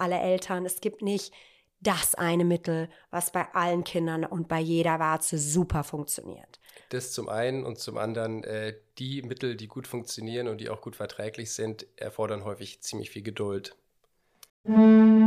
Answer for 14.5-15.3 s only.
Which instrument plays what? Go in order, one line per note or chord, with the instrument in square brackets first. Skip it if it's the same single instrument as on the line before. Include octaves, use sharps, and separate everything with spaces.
[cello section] A3